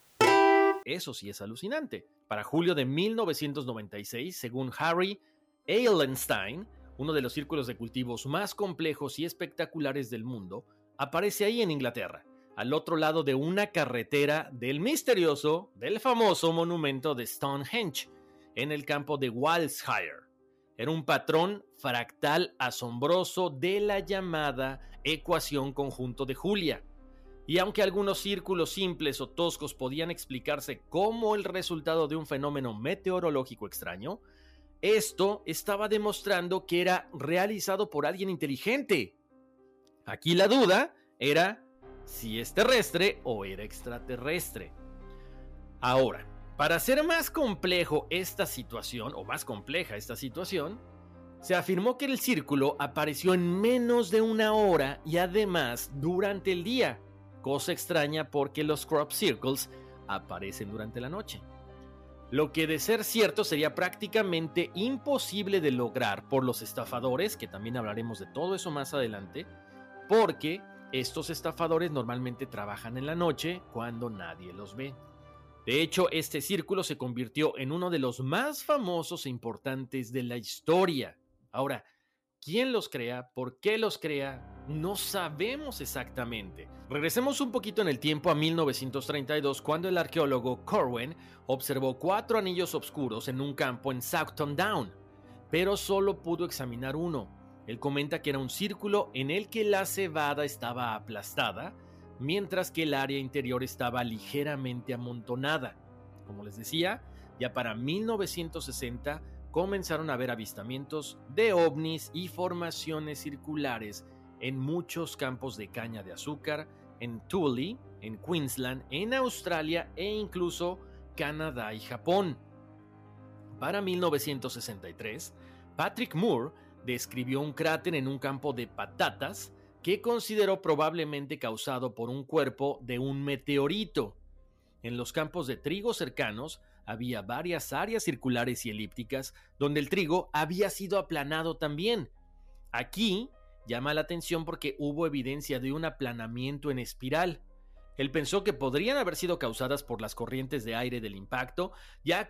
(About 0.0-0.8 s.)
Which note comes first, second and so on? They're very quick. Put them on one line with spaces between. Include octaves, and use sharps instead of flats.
A4 E4 G4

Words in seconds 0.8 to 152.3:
Eso sí es alucinante. Para julio de 1996, según Harry Eilenstein, uno de los círculos de cultivos más complejos y espectaculares del mundo, aparece ahí en Inglaterra, al otro lado de una carretera del misterioso, del famoso monumento de Stonehenge, en el campo de Walshire. Era un patrón fractal asombroso de la llamada ecuación conjunto de Julia. Y aunque algunos círculos simples o toscos podían explicarse como el resultado de un fenómeno meteorológico extraño, esto estaba demostrando que era realizado por alguien inteligente. Aquí la duda era si es terrestre o era extraterrestre. Ahora, para hacer más complejo esta situación, o más compleja esta situación, se afirmó que el círculo apareció en menos de una hora y además durante el día, cosa extraña porque los crop circles aparecen durante la noche. Lo que de ser cierto sería prácticamente imposible de lograr por los estafadores, que también hablaremos de todo eso más adelante, porque estos estafadores normalmente trabajan en la noche cuando nadie los ve. De hecho, este círculo se convirtió en uno de los más famosos e importantes de la historia. Ahora, ¿quién los crea? ¿Por qué los crea? No sabemos exactamente. Regresemos un poquito en el tiempo a 1932, cuando el arqueólogo Corwin observó cuatro anillos oscuros en un campo en Southton Down, pero solo pudo examinar uno. Él comenta que era un círculo en el que la cebada estaba aplastada, mientras que el área interior estaba ligeramente amontonada. Como les decía, ya para 1960 comenzaron a ver avistamientos de ovnis y formaciones circulares en muchos campos de caña de azúcar, en Thule, en Queensland, en Australia e incluso Canadá y Japón. Para 1963, Patrick Moore describió un cráter en un campo de patatas que consideró probablemente causado por un cuerpo de un meteorito. En los campos de trigo cercanos había varias áreas circulares y elípticas donde el trigo había sido aplanado también. Aquí llama la atención porque hubo evidencia de un aplanamiento en espiral. Él pensó que podrían haber sido causadas por las corrientes de aire del impacto, ya